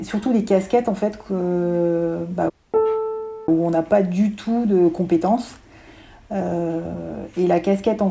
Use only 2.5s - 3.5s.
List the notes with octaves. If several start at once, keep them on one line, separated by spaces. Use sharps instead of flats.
A4